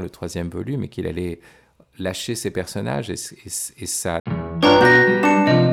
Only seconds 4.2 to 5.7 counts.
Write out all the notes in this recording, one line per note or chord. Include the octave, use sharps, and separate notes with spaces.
B1 E2
G2 D4 E4 F4 B4 C#5 G5 A#5
B2 F#4 G6 A#6
G3
D4 C#7 E7
C3 F3 D#5